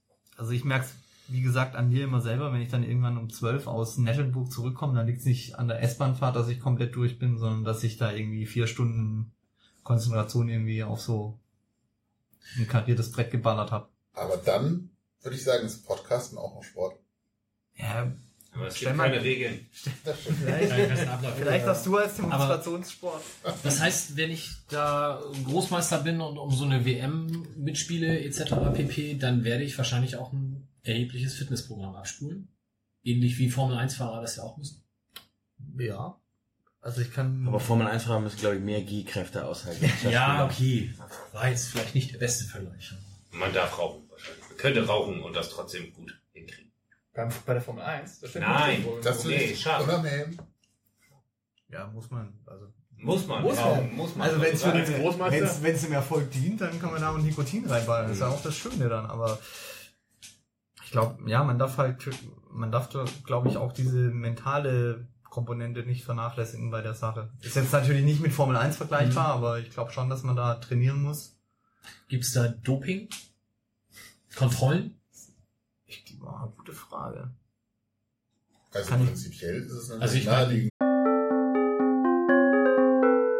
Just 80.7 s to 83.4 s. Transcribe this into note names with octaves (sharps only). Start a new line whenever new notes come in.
C4 D5
A4
C4
G#4
C4
F4
C4 C#5
G#4
C5
C4
A4 B4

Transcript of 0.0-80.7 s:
also ich merke es, wie gesagt, an mir immer selber, wenn ich dann irgendwann um 12 aus Nettelburg zurückkomme, dann liegt es nicht an der S-Bahnfahrt, dass ich komplett durch bin, sondern dass ich da irgendwie vier Stunden Konzentration irgendwie auf so ein kariertes Brett geballert habe. Aber dann würde ich sagen, ist Podcasten auch noch Sport. Ja, Aber es gibt keine Regeln. Vielleicht, vielleicht hast du als Demonstrationssport. Das heißt, wenn ich da Großmeister bin und um so eine WM mitspiele etc. pp, dann werde ich wahrscheinlich auch ein erhebliches Fitnessprogramm abspulen. Ähnlich wie Formel 1-Fahrer das ja auch müssen. Ja. Also ich kann. Aber Formel 1 Fahrer müssen, glaube ich, mehr G-Kräfte aushalten. Ja, okay. War jetzt vielleicht nicht der beste Vergleich. Man darf rauchen wahrscheinlich. Man könnte rauchen und das trotzdem gut hinkriegen. Beim, bei der Formel 1? Das Nein, Das Nee, will ich schade. oder Helm? Ja, muss man. Also Muss man, Muss ja, man. muss man. Also wenn es dem Erfolg dient, dann kann man da auch Nikotin reinballen. Das ist ja auch das Schöne dann. Aber ich glaube, ja, man darf halt, man darf, glaube ich, auch diese mentale Komponente nicht vernachlässigen bei der Sache. Ist jetzt natürlich nicht mit Formel 1 vergleichbar, aber ich glaube schon, dass man da trainieren muss. Gibt's da Doping? Kontrollen? Ich, war gute Frage. Also Kann ich- prinzipiell ist es natürlich Also ich meine.